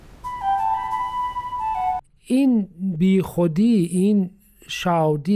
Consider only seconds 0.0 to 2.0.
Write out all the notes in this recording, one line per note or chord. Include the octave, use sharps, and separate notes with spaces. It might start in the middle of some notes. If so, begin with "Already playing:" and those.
B5
G5
A5
B5
B5
A5
F#5